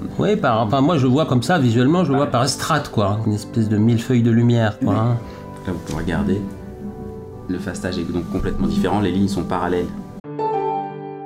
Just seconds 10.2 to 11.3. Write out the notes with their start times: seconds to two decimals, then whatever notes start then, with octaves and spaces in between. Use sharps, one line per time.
10.24 D3
10.39 A4 A5
10.45 D3
10.53 G4 G5
10.68 G3
10.90 D3